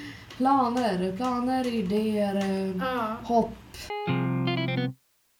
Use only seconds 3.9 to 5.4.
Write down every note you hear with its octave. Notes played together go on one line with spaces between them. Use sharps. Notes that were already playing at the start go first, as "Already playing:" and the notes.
Already playing: G#4
C2 C3 F3
F4
E4
C4
B3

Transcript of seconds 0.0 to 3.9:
planer, planer, idéer, eh, Ja, hopp,